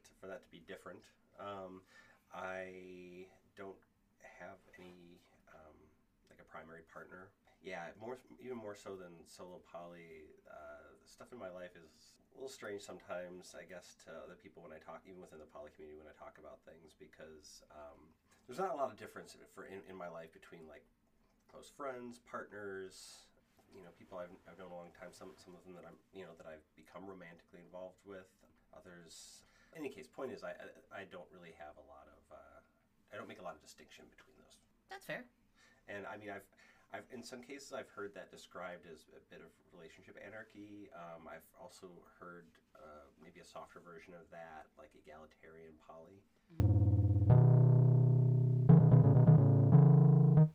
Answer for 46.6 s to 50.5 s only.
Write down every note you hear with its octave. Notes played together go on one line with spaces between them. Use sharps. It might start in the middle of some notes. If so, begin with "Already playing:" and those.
Already playing: F#2 A2
B2 D#3
C#3 E3
B2 D#3
B2 D#3
A2 C#3
B2 D#3
B2 D#3
A2 C#3
C#3 E3
D#3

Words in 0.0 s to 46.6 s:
to for that to be different. Um, I don't have any um, like a primary partner. Yeah, more even more so than solo poly. Uh, stuff in my life is a little strange sometimes. I guess to other people when I talk, even within the poly community, when I talk about things, because um, there's not a lot of difference for in, in my life between like close friends, partners, you know, people I've, I've known a long time. Some some of them that I'm, you know, that I've become romantically involved with. Others. In any case, point is, I I don't really have a lot of. Uh, I don't make a lot of distinction between those. That's fair. And I mean, I've. I've, in some cases, I've heard that described as a bit of relationship anarchy. Um, I've also heard uh, maybe a softer version of that, like egalitarian poly.